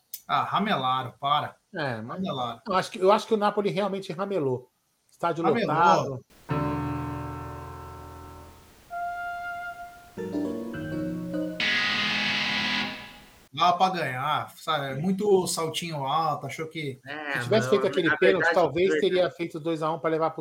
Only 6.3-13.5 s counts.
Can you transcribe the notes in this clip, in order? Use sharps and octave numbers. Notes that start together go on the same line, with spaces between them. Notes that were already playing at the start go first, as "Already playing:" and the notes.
E1 D3
F5
G#2 F#3 A4 A#4 A6
D4 E4 G4 A#4
A#3 E4 F4 B4 C#5
G#1 F#2 D#3 E6 F#6 G6
B1 B2 F3 D#4 C#5
F3 D#4 C5 D#5 F#6
G#3 B3